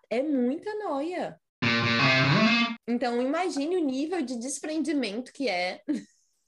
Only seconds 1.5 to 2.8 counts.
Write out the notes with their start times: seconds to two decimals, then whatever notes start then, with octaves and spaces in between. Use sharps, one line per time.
1.63 A#2
1.83 A#2
1.99 C#3
2.04 C3
2.24 C#3
2.36 A3
2.46 A#3